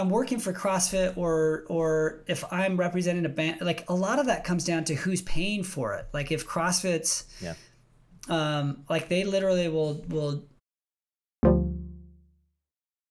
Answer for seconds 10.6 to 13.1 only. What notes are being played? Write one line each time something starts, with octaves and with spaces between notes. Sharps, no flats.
D2 F3 G3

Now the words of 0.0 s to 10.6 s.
I'm working for CrossFit or or if I'm representing a band, like a lot of that comes down to who's paying for it. Like if CrossFit's, yeah, um, like they literally will will